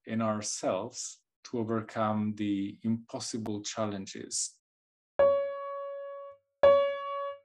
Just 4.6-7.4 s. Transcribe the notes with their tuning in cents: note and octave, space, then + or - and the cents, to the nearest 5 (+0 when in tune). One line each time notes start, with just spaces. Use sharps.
C#5 +15
C#5 +20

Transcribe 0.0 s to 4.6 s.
in ourselves to overcome the impossible challenges